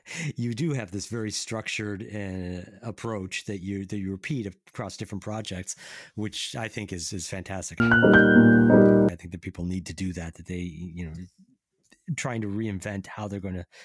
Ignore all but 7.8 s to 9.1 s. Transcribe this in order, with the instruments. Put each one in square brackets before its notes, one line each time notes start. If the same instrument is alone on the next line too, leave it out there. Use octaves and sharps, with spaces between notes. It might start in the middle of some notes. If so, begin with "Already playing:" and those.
Already playing: [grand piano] A#2 F6
F#6
G3 A#3 D#4
G6
A#2
G3 A#3 D#4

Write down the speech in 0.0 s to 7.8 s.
you do have this very structured uh, approach that you that you repeat across different projects, which I think is is fantastic.